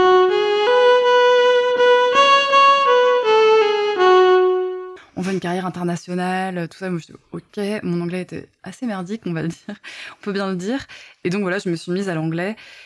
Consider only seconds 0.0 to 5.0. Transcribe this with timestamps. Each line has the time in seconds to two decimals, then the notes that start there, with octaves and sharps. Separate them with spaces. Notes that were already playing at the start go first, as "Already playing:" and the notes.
Already playing: F#4
0.31 G#4
0.67 B4
1.05 B4
1.78 B4
2.14 C#5
2.52 C#5
2.87 B4
3.25 A4
3.61 G#4
3.98 F#4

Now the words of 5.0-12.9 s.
on veut une carrière internationale, tout ça. Moi, je dis, OK. Mon anglais était assez merdique, on va le dire. on peut bien le dire. Et donc, voilà, je me suis mise à l'anglais.